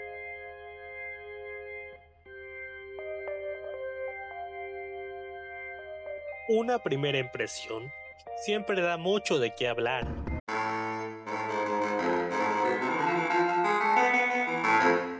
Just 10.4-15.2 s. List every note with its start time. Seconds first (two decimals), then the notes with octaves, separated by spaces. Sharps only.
10.48 A2
11.26 G#2
11.31 A2
11.48 G#2
11.65 G#2
11.80 G#2
11.98 F2
12.31 G#2
12.39 A2
12.47 G#2
12.64 B2
12.81 C3
12.89 E3
12.97 D3
13.06 F3
13.14 E3
13.30 F3
13.47 F3
13.64 G#3
13.80 A3
13.96 B3
14.13 B3
14.30 B3
14.47 E3
14.63 A2
14.79 F2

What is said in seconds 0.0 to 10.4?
Una primera impresión siempre da mucho de qué hablar.